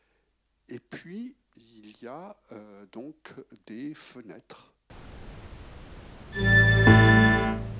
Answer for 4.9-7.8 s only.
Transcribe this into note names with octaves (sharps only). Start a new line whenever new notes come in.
A1 G3 A6
A2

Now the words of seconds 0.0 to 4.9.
Et puis il y a euh, donc des fenêtres,